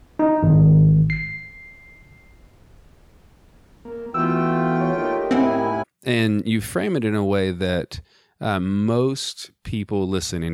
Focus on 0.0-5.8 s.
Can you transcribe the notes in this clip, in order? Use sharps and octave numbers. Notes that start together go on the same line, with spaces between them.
D#4
G#1
C7
A#3
E3 A3 B3 F4 F#4 G5 E6
C#5
A#3 D#4 G4
A2 C4 E4 E5 F#5 G#5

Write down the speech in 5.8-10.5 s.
and you frame it in a way that uh, most people listening